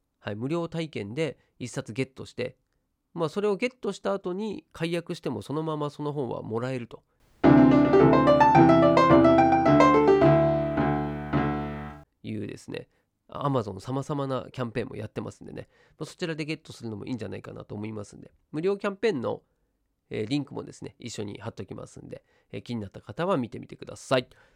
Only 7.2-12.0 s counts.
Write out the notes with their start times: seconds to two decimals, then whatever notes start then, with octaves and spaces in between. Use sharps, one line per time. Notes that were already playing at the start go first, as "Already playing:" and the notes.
7.44 D2 C3 E3 D4
7.57 C4
7.71 D4
7.85 D4
7.93 G4
7.99 D2 C3 E3 A4
8.13 C5
8.27 D5
8.40 A5
8.55 E2 C3 E3 G5
8.69 E5
8.82 D5
8.97 C5
9.10 E2 C3 E3 D5
9.24 E5
9.38 G5
9.52 G5
9.66 D2 D3 E5
9.80 C5
9.94 A4
10.08 G4
10.21 D2 D3 E4
10.77 D2 D3
11.33 D2 D3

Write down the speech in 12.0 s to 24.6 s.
いうですね、Amazon 様々なキャンペーンもやってますんでね、まあ、そちらでゲットするのもいいんじゃないかなと思いますんで、無料キャンペーンの、リンクもですね、一緒に貼っときますんで、気になった方は見てみてください。